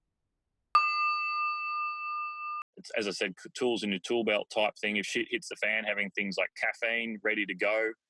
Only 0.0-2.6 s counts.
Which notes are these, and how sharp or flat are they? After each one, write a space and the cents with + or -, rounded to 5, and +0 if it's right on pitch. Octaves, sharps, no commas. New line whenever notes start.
D6 +45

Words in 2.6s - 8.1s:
as I said, tools in your tool belt type thing. If shit hits the fan, having things like caffeine ready to go.